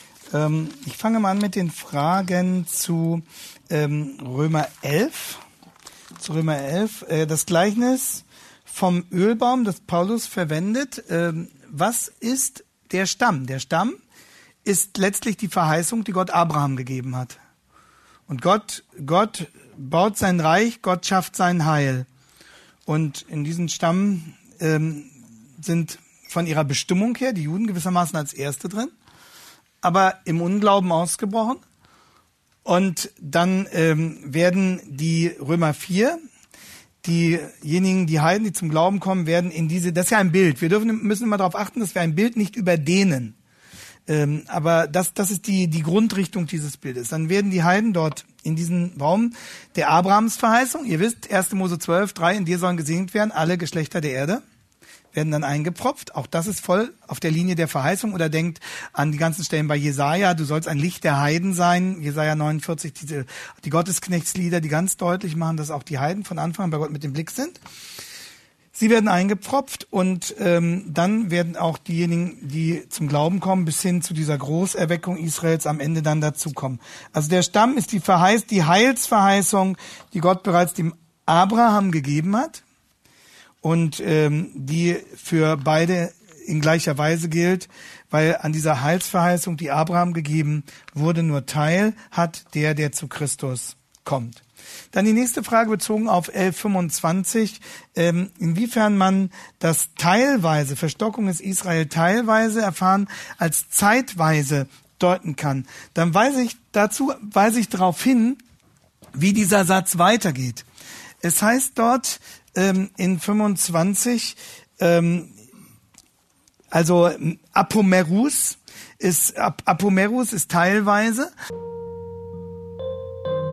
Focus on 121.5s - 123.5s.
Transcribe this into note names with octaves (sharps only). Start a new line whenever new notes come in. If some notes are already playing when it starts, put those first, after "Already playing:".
Already playing: F#2 F3 A#4
F#2
F3
F#2 C5
D#3 F#3 C5